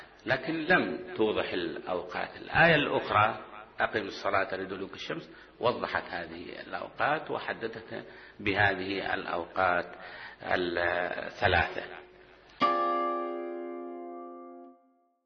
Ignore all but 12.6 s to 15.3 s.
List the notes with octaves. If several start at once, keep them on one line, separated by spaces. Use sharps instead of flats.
C4 F4 G4 G#4 D5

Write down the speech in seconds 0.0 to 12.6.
لكن لم توضح الأوقات. الآية الأخرى أقم الصلاة لدلوك الشمس وضحت هذه الأوقات وحددتها بهذه الأوقات الثلاثة.